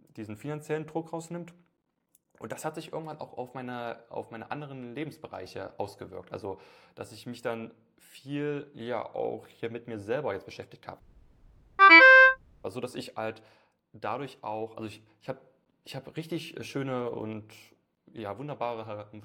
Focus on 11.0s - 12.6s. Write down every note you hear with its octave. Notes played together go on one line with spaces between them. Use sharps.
G4
E4
C5